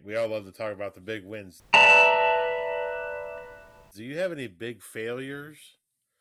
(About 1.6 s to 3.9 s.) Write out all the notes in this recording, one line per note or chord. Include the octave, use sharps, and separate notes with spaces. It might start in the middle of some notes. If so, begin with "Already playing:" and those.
B4 D5 E5 A5 A#5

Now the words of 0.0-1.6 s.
We all love to talk about the big wins.